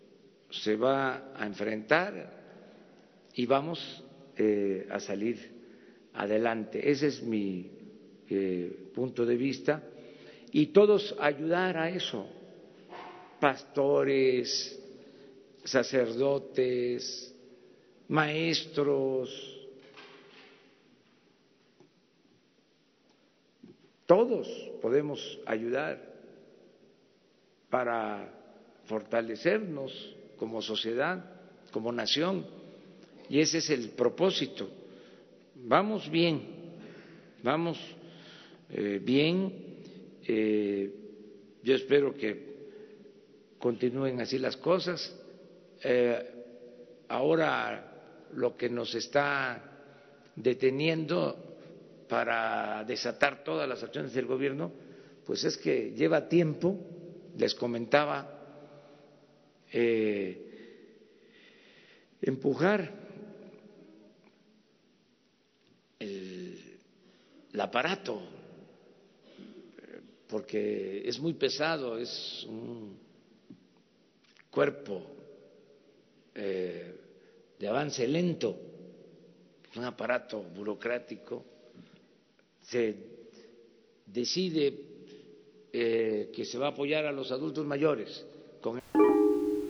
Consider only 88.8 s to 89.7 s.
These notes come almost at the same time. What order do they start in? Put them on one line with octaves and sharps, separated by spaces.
D#4 G#4 F4 D4